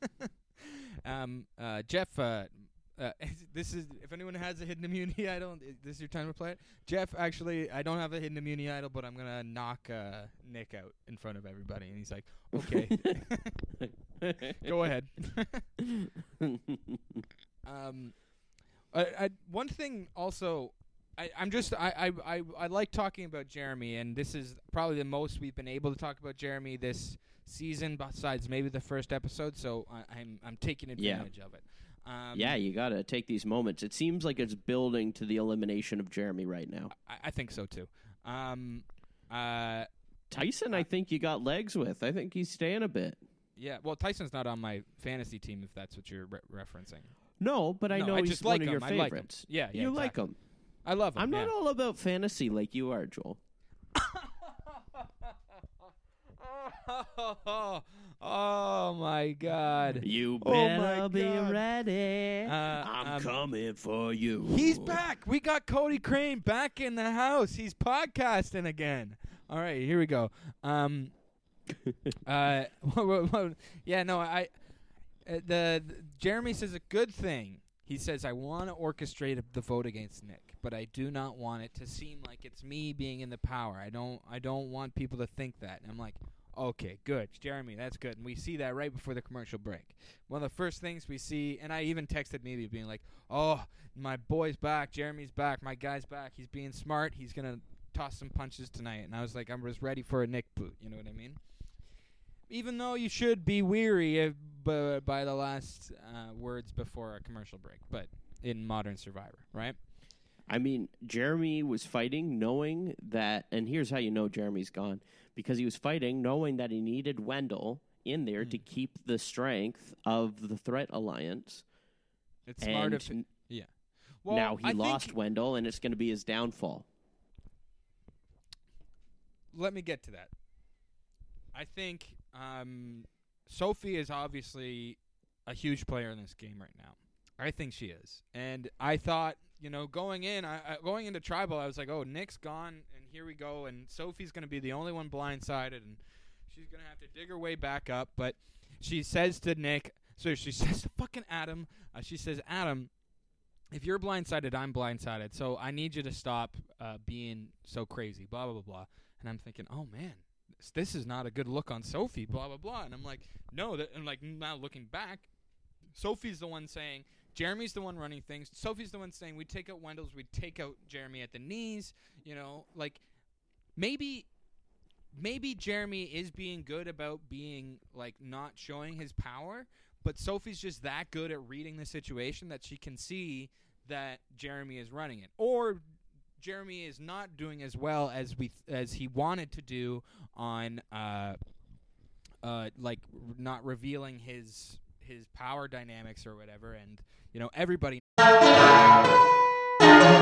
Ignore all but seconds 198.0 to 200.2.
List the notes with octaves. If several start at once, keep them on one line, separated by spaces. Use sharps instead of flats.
A3
C#4 D#4 E4
A2 C#3
B4
D4 F4 G#4
E3 C#5